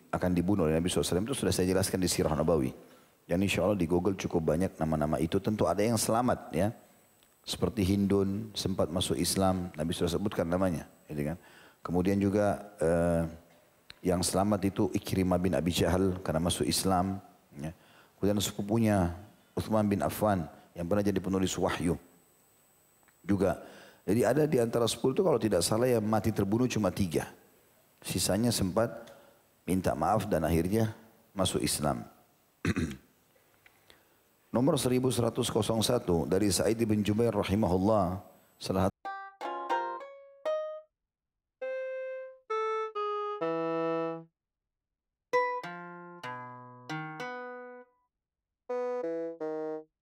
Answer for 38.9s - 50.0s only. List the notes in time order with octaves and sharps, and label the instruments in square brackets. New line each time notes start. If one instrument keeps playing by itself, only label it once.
[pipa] G4
B2 C#4 F4
G3 F4 A#4 C5
C#5
D#5
[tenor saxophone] C5
A4
G#4
E3
[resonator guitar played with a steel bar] B4
F3
B2
D#3
B3
[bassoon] B3
E3
D#3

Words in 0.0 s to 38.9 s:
akan dibunuh oleh Nabi SAW itu sudah saya jelaskan di Sirah Nabawi. Dan insya Allah di Google cukup banyak nama-nama itu. Tentu ada yang selamat ya. Seperti Hindun sempat masuk Islam. Nabi sudah sebutkan namanya. Gitu kan. Kemudian juga eh, yang selamat itu Ikrimah bin Abi Jahal karena masuk Islam. Ya. Kemudian sepupunya Uthman bin Affan yang pernah jadi penulis wahyu. Juga. Jadi ada di antara sepuluh itu kalau tidak salah yang mati terbunuh cuma tiga. Sisanya sempat minta maaf dan akhirnya masuk Islam. Nomor 1101 dari Sa'id bin Jubair rahimahullah, salah